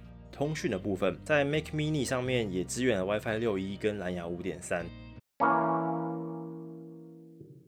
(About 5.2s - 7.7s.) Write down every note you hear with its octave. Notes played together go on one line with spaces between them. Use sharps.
E3 A#3 C#4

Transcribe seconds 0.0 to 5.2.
通讯的部分，在 Mac Mini 上面也支援了 WiFi 六一跟蓝牙五点三。